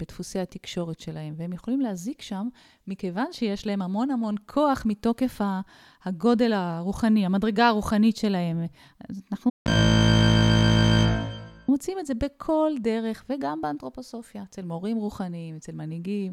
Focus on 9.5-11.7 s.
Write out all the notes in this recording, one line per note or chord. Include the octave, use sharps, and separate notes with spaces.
A1 G6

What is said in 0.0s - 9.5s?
בדפוסי התקשורת שלהם, והם יכולים להזיק שם, מכיוון שיש להם המון המון כוח מתוקף הגודל הרוחני, המדרגה הרוחנית שלהם. אנחנו